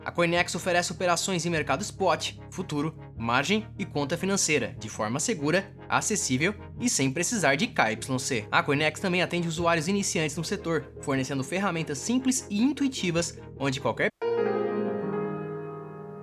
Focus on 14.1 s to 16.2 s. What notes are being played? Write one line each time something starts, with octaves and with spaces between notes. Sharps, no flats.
A#2 A#4
G#3 C4 G#4
G4
A#2 G#4
G#3 C4
G2
D#3 G3
G#4